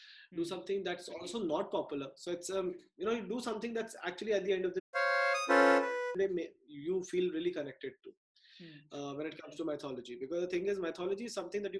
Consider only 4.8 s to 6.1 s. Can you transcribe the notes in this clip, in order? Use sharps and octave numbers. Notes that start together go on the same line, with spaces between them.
C5 C#5 F5
D#6
C#4 F4 A4 B4 C5
B4